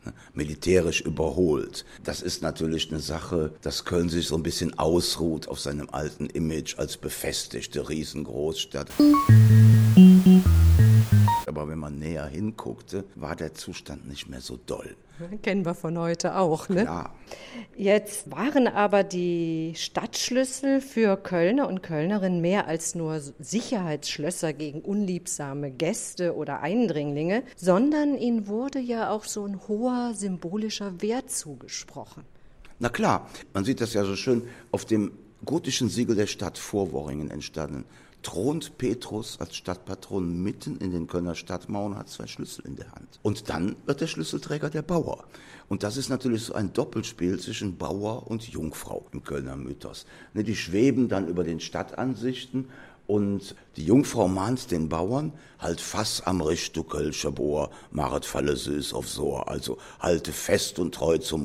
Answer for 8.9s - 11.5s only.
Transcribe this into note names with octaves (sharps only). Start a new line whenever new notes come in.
D4
C#6
A2
A2
A2
F#3
F#3
E2
A2
G#2
A#5